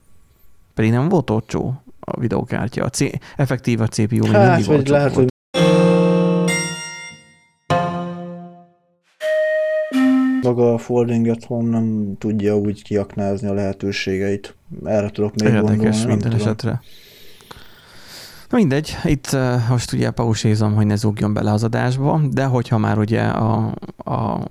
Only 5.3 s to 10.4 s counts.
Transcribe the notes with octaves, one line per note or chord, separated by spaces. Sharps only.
D#3 F3 C4
F5 A#5
F3
D#5
C4